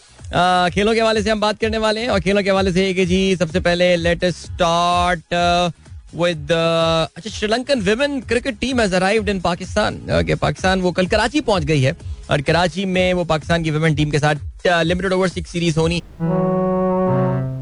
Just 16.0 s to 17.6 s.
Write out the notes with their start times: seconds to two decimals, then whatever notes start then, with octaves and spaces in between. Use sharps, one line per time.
16.20 E3 F#3
17.07 C3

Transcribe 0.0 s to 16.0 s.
खेलों के हवाले से हम बात करने वाले हैं और खेलों के हवाले से कि जी सबसे पहले लेट स्टार्ट विद अच्छा Sri Lankan women cricket team has arrived in Pakistan okay Pakistan वो कल कराची पहुँच गई है और कराची में वो पाकिस्तान की विमेन टीम के साथ लिमिटेड ओवर सिक्स सीरीज़ होनी